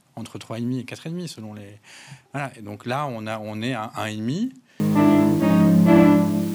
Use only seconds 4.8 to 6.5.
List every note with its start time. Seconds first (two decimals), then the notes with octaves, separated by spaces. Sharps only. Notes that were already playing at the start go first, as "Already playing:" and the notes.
Already playing: G#2 D#3
4.95 D4 E4
5.41 G#2 F3 C#4 D#4
5.86 D4 E4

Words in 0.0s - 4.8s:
entre 3,5 et 4,5 selon les. Voilà. Et donc là, on, a, on est à 1,5.